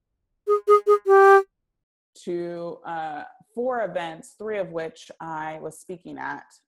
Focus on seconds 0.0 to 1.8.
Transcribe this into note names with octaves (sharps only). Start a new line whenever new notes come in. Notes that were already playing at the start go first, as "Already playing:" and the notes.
G#4
G#4
G#4
G4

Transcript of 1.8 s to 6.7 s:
to uh, four events, three of which I was speaking at.